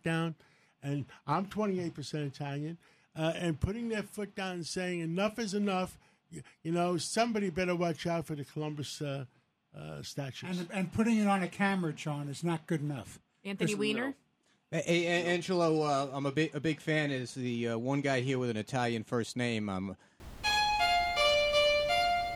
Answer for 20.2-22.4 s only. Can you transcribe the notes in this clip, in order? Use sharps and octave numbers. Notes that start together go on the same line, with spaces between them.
G#5
F5
D5
D5
F5